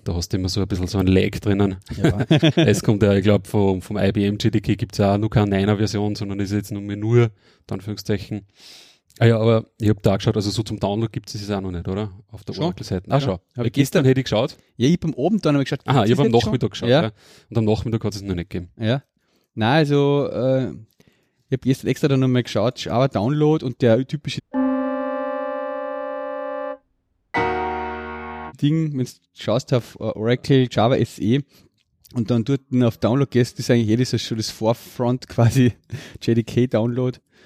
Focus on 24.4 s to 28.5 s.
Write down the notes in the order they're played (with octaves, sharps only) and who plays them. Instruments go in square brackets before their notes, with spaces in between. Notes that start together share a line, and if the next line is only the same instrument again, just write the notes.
[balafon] C4 [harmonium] C#4 C5 D5
[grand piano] D#2 D#3 F#4 A#4 F#5 B6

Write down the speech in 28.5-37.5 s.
Ding, wenn du schaust auf äh, Oracle Java SE und dann dort auf Download gehst, ist eigentlich jedes schon das Forefront quasi JDK Download.